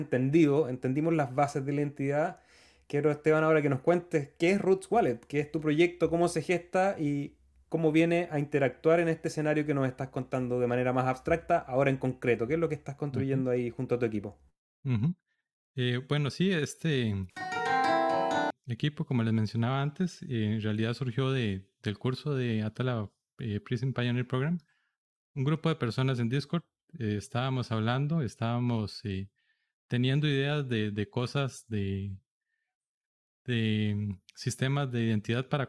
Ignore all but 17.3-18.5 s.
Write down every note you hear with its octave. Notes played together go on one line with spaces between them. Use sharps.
F#4
A#4
C4
E4
F#3
D4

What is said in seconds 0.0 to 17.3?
entendido, entendimos las bases de la entidad, quiero Esteban ahora que nos cuentes qué es Roots Wallet, qué es tu proyecto, cómo se gesta y cómo viene a interactuar en este escenario que nos estás contando de manera más abstracta, ahora en concreto. ¿Qué es lo que estás construyendo ahí junto a tu equipo? Eh, bueno, sí, este